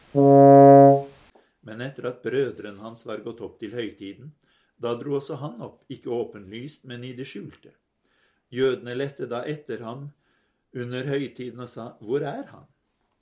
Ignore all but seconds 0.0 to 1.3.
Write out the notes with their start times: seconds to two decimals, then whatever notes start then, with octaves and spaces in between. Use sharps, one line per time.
0.17 C#3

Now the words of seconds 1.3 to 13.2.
Men etter at brødrene hans var gått opp til høytiden, da dro også han opp, ikke åpenlyst, men i det skjulte. Jødene lette da etter ham under høytiden og sa, Hvor er han?